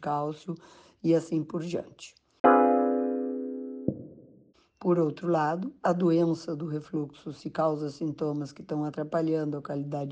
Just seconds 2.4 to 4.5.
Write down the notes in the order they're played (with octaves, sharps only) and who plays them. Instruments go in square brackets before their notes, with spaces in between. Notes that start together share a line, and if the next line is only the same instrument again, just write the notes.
[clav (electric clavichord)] C4 D4 F4 G#4 B4